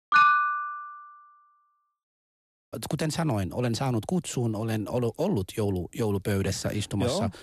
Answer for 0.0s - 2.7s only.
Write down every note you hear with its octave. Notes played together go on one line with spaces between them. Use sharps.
D6 F#6 D#7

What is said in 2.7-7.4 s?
kuten sanoin, olen saanut kutsuun, olen ollut, joulu, joulupöydässä istumassa, Joo.